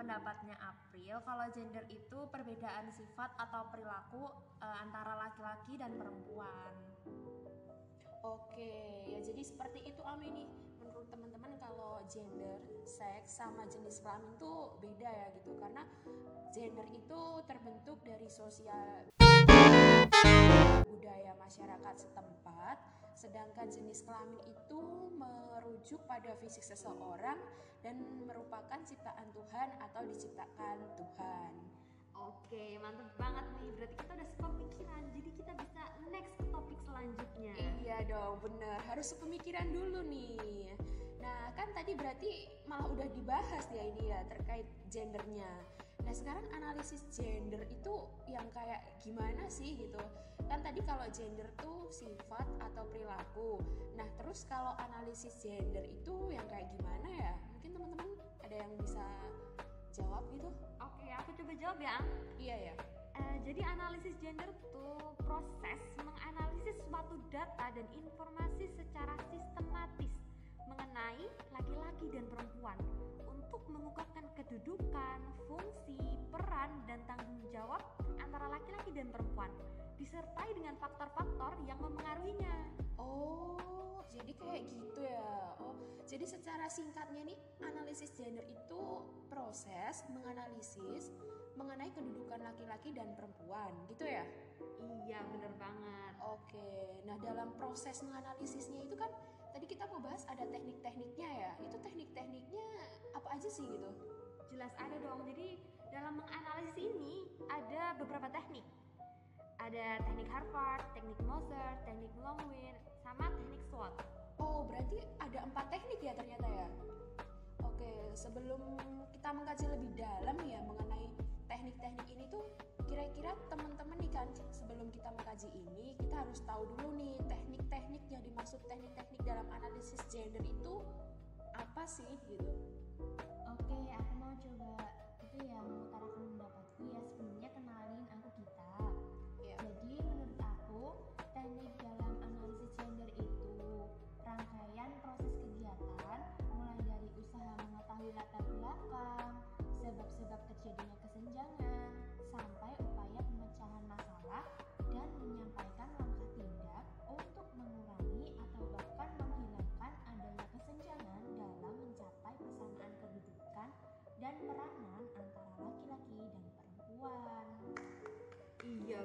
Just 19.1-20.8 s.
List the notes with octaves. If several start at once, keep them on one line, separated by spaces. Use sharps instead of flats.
C#3 E3 A#4
D2 E3 B3 C#4 G#4 D5
B4
G#4 A4
G#1 D#3 G#3
F2 A2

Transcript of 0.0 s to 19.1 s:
pendapatnya April kalau gender itu perbedaan sifat atau perilaku eh, antara laki-laki dan perempuan. Oke, ya jadi seperti itu Ami nih. Menurut teman-teman kalau gender, seks sama jenis kelamin tuh beda ya gitu karena gender itu terbentuk dari sosial